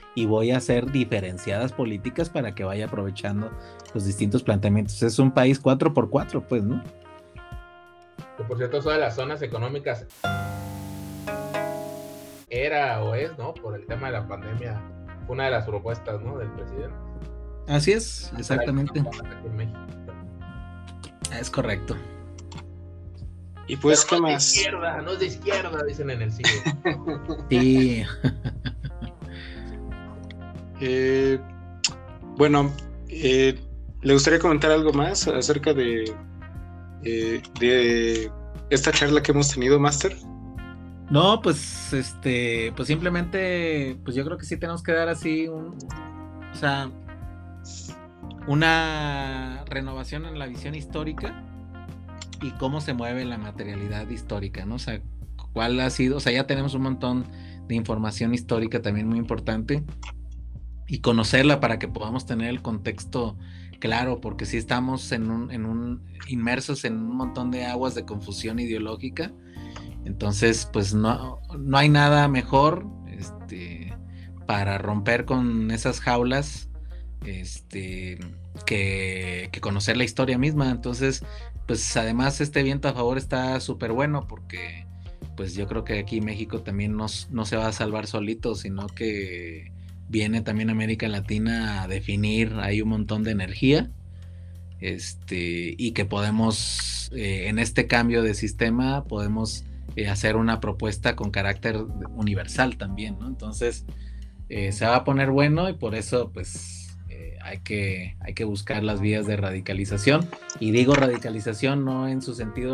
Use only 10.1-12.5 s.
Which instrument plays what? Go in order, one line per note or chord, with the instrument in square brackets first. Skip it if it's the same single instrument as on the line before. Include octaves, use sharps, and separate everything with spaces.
[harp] D2 G2 [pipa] F5
[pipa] G#3 [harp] C#4
[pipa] G#3 E4